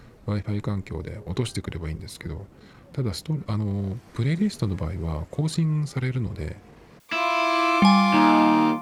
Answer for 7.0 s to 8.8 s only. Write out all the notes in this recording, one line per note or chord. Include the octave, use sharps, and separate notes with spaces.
E4 F4 D6
G3 G#5
D#2 D#4